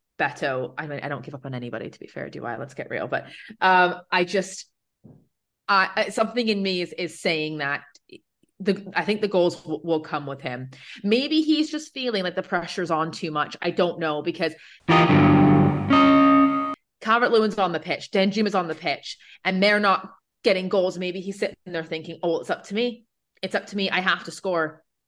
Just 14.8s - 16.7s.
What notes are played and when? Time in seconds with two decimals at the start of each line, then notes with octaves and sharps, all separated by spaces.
14.89 E3 F4 G4 A#4 B4 D#5
15.09 G2 D3 F#3
15.90 C#4 D#5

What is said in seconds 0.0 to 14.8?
Beto. I mean, I don't give up on anybody, to be fair, do I? Let's get real. But um, I just, I I- something in me is is saying that the I think the goals w- will come with him. Maybe he's just feeling like the pressure's on too much. I don't know because